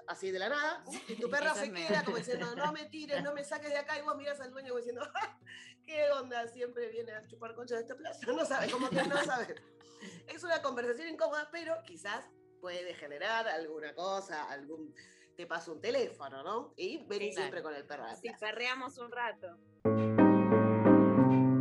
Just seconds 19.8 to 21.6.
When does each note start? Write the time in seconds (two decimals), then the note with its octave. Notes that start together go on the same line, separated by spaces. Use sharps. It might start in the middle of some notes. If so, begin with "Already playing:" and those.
19.85 A2
20.18 G3 C4 D#4
20.52 A2
20.85 G3 C4 D#4
21.17 C3